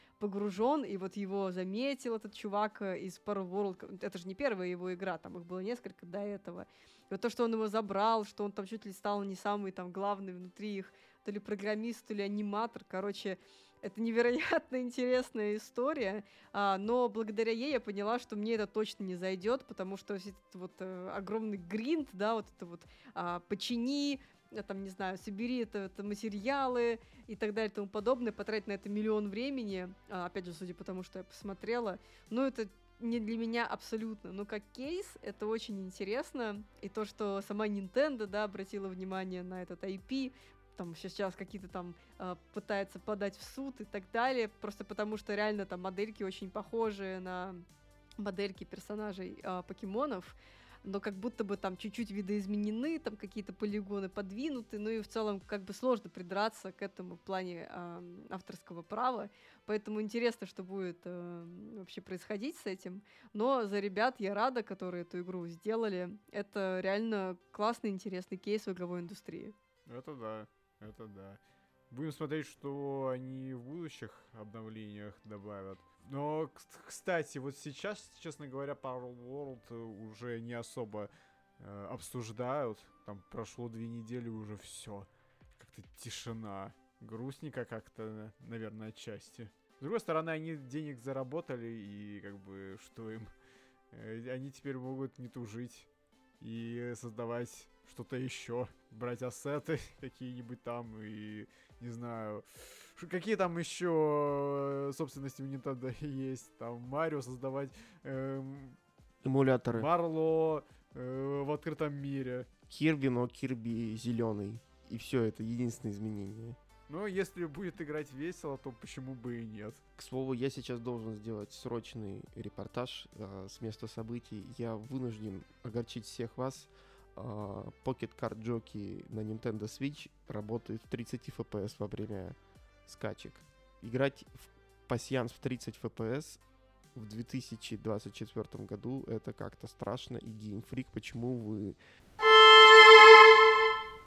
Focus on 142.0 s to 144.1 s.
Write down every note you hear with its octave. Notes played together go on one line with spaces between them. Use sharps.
A4 C6